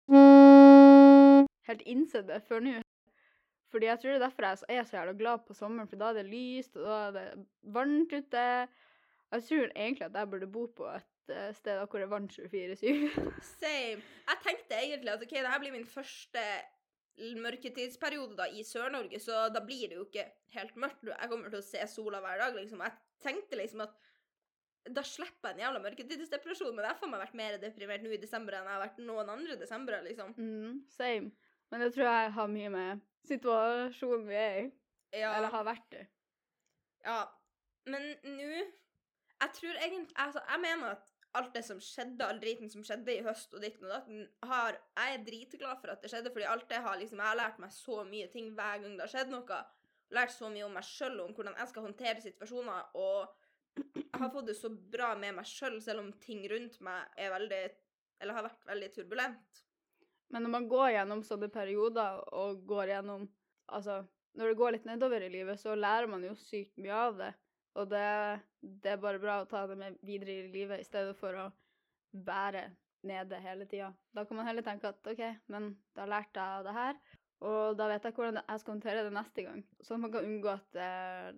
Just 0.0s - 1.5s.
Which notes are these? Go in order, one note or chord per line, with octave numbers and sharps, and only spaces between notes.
C#4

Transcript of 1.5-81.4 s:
helt innsett det før nå. Fordi jeg tror det er derfor jeg er så jævla glad på sommeren, for da er det lyst, og da er det varmt ute. Jeg tror egentlig at jeg burde bo på et eh, sted hvor det er varmt 24-7. Same. Jeg tenkte egentlig at ok, det her blir min første mørketidsperiode da i Sør-Norge, så da blir det jo ikke helt mørkt. Jeg kommer til å se sola hver dag, liksom. Jeg tenkte liksom at da slipper jeg en jævla mørketidsdepresjon, men jeg har vært mer deprimert nå i desember enn jeg har vært noen andre desember, liksom. Mm, same. Men det tror jeg har mye med situasjonen vi er i, Ja. eller har vært i. Ja, men nå Jeg tror egentlig Altså, jeg mener at alt det som skjedde, all driten som skjedde i høst og ditten og datten, har Jeg er dritglad for at det skjedde, fordi alt det har liksom Jeg har lært meg så mye ting hver gang det har skjedd noe. Lært så mye om meg sjøl, om hvordan jeg skal håndtere situasjoner, og jeg har fått det så bra med meg sjøl, selv om ting rundt meg er veldig Eller har vært veldig turbulent. Men når man går gjennom sånne perioder og går gjennom Altså, når det går litt nedover i livet, så lærer man jo sykt mye av det. Og det, det er bare bra å ta det med videre i livet i stedet for å bære nede hele tida. Da kan man heller tenke at OK, men da lærte jeg av det her, og da vet jeg hvordan jeg skal håndtere det neste gang. Sånn at man kan unngå at det